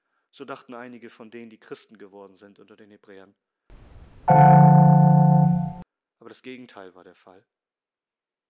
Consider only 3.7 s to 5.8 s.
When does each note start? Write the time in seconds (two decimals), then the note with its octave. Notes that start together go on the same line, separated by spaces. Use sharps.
4.28 D3 F3 C5 F5 F#5 A5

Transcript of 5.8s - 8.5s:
Aber das Gegenteil war der Fall.